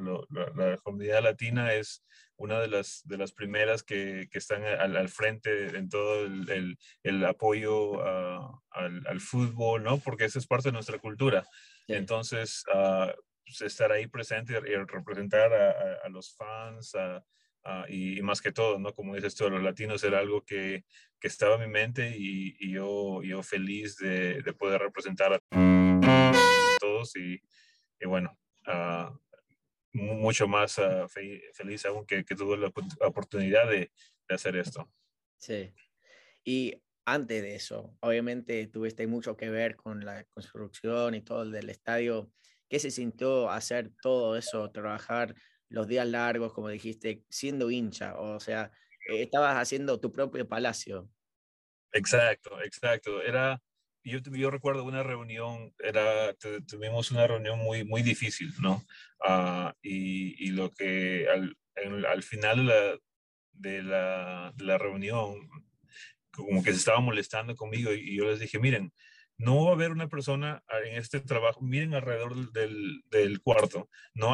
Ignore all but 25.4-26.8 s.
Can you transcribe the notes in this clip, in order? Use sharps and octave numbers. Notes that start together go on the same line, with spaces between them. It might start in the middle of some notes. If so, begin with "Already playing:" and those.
F#2
C3
B4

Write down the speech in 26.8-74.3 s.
todos y, y bueno, uh, mucho más uh, fe feliz aún que, que, tuve la oportunidad de, de, hacer esto. Sí. Y antes de eso, obviamente tuviste mucho que ver con la construcción y todo el del estadio. ¿Qué se sintió hacer todo eso, trabajar los días largos, como dijiste, siendo hincha? O sea, eh, estabas haciendo tu propio palacio. Exacto, exacto. Era, yo, yo recuerdo una reunión, era, tuvimos una reunión muy, muy difícil, ¿no? Uh, y, y, lo que al, en, al final la, de la, de la reunión, como que se estaba molestando conmigo y, y yo les dije, miren, no va a haber una persona en este trabajo, miren alrededor del, del, cuarto, no